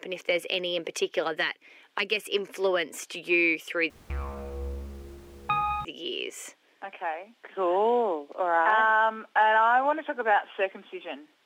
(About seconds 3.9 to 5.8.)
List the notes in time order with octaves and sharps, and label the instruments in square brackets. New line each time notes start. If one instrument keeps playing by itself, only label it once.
[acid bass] C#2
[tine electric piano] G#5 D#6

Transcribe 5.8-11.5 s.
the years. Okay. Cool. All right. Um, and I want to talk about circumcision.